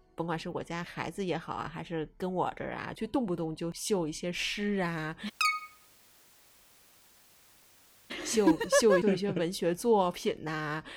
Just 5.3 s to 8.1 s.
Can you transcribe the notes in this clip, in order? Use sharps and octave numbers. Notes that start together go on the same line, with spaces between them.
D#6 C#7